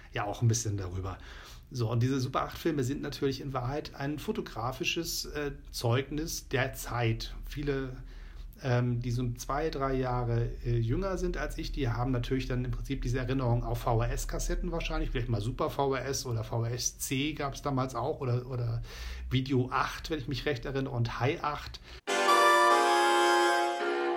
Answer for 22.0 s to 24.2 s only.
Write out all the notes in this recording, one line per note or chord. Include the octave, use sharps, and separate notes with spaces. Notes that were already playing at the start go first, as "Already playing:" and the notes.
B3 D4 F4 G4 D5
F4 A#4 D5 B5 D6
C#4 G#4 C5
F4 G#4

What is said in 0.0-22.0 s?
ja auch ein bisschen darüber. So, und diese Super 8-Filme sind natürlich in Wahrheit ein fotografisches äh, Zeugnis der Zeit. Viele ähm, die so zwei, drei Jahre äh, jünger sind als ich, die haben natürlich dann im Prinzip diese Erinnerung auf VHS-Kassetten wahrscheinlich, vielleicht mal Super VHS oder VHS-C gab es damals auch oder, oder Video 8, wenn ich mich recht erinnere, und High 8,